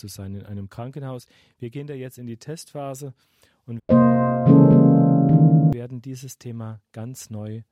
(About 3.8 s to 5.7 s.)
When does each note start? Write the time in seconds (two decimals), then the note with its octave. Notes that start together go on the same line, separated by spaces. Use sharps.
3.89 C3 A#3 C5 D#5
4.46 C#3 E3 G#3 A#3 C#4 A4
4.71 G3 A#3
5.29 D#3 E3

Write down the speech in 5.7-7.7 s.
werden dieses Thema ganz neu